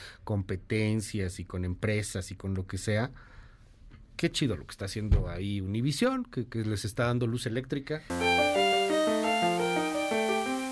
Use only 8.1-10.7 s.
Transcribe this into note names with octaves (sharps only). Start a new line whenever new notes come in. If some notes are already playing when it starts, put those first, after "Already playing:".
Already playing: F2
A4 G5
D4
G3 F5
G3
D#4 D#5
A3
A4 F5
F3
A#4 G5
D#4
D5 G5
A3
G4
C4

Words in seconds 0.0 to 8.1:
competencias y con empresas y con lo que sea, qué chido lo que está haciendo ahí Univisión, que, les está dando luz eléctrica.